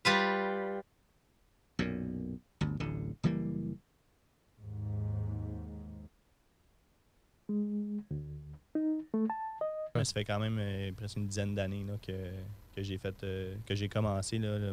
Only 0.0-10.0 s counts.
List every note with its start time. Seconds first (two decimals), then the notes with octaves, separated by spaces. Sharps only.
0.05 G3 F4 B4
1.79 B1 F#2 A#2
2.61 G1 D2
2.80 D1 A1 D3
3.23 F#1 E3 G3 A#3
4.58 D#2 G#2
7.49 G#3
8.11 D2
8.75 D#4
9.14 A3
9.30 A5
9.61 D#5